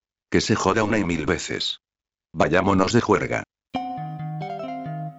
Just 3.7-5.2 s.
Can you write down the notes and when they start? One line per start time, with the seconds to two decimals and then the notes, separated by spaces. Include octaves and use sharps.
3.75 C4 F#5
3.97 D#3
4.19 D#3
4.41 G3 F#5
4.50 F5
4.59 E5
4.64 C4 F5
4.86 D#3